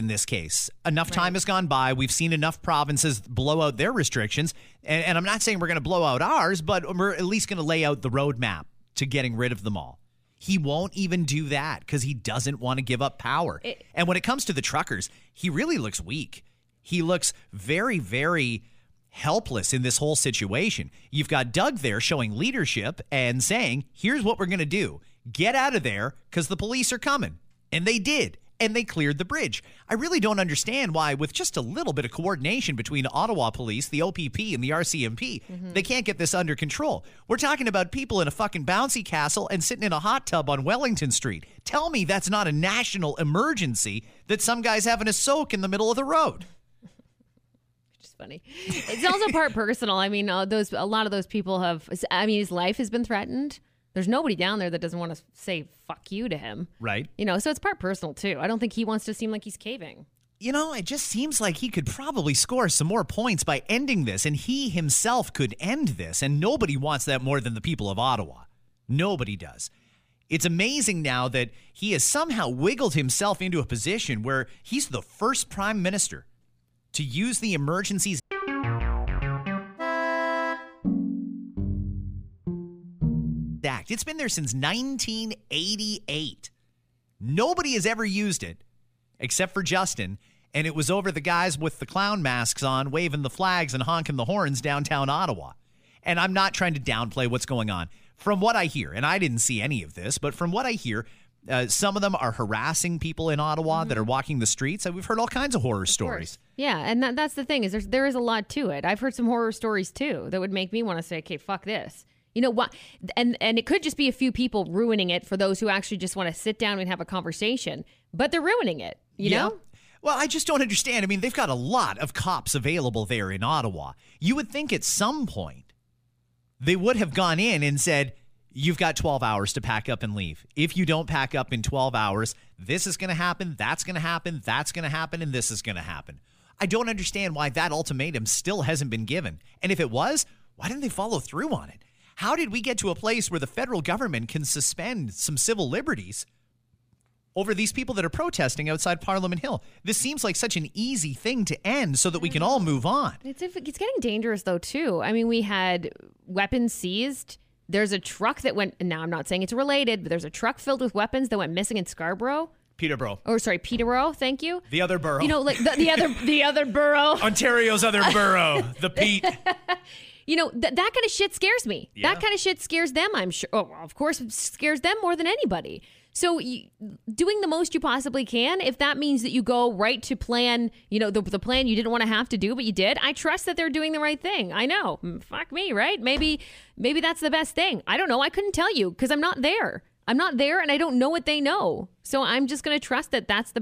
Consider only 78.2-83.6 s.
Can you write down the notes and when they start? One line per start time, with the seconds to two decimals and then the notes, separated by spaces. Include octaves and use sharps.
78.31 G4
78.47 C#4
78.63 A#2
78.80 A#1
79.07 F#1
79.22 C#3
79.46 G3
79.80 C4 E4 E5
80.84 F#3 G#3 A#3 C#4
81.57 F1 G2
82.47 F3
83.01 B1 D#3 E3 A#3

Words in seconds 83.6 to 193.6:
Act. It's been there since 1988. Nobody has ever used it except for Justin, and it was over the guys with the clown masks on, waving the flags and honking the horns downtown Ottawa. And I'm not trying to downplay what's going on. From what I hear, and I didn't see any of this, but from what I hear, uh, some of them are harassing people in Ottawa that are walking the streets. We've heard all kinds of horror stories. Yeah, and that, that's the thing is there's there is a lot to it. I've heard some horror stories too that would make me want to say, "Okay, fuck this." You know what? And and it could just be a few people ruining it for those who actually just want to sit down and have a conversation, but they're ruining it. You Yeah. know? Well, I just don't understand. I mean, they've got a lot of cops available there in Ottawa. You would think at some point they would have gone in and said, You've got 12 hours to pack up and leave. If you don't pack up in 12 hours, this is going to happen, that's going to happen, that's going to happen, and this is going to happen. I don't understand why that ultimatum still hasn't been given. And if it was, why didn't they follow through on it? How did we get to a place where the federal government can suspend some civil liberties over these people that are protesting outside Parliament Hill. This seems like such an easy thing to end so that we can all move on. It's it's getting dangerous though too. I mean, we had weapons seized. There's a truck that went. and Now I'm not saying it's related, but there's a truck filled with weapons that went missing in Scarborough. Peterborough. Or sorry, Peterborough. Thank you. The other borough. You know, like the, the other the other borough. Ontario's other borough, the Pete. You know, th- that kind of shit scares me. Yeah. That kind of shit scares them, I'm sure. Oh, of course, it scares them more than anybody. So, you, doing the most you possibly can, if that means that you go right to plan, you know, the, the plan you didn't want to have to do, but you did, I trust that they're doing the right thing. I know. Mm, Fuck me, right? Maybe, maybe that's the best thing. I don't know. I couldn't tell you because I'm not there. I'm not there and I don't know what they know. So I'm just going to trust that that's the